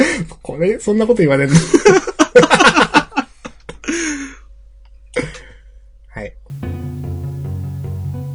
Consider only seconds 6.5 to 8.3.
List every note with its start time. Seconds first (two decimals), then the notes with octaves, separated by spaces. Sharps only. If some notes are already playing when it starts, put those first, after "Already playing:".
Already playing: C#3
6.62 F2 B3
6.83 C#3
7.03 F2
7.23 C#3
7.44 F#2
7.63 C#3
7.83 F#2
8.04 C#3
8.14 B3